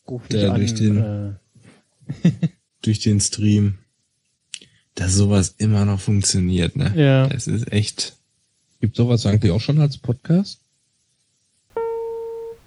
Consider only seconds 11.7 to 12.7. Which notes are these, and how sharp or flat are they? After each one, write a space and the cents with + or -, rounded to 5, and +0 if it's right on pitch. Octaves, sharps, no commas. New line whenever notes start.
A#4 -35